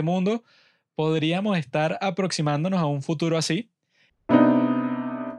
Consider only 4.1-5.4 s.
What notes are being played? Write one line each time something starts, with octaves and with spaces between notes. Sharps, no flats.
C3 B3 D4 D#4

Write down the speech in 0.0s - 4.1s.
mundo podríamos estar aproximándonos a un futuro así.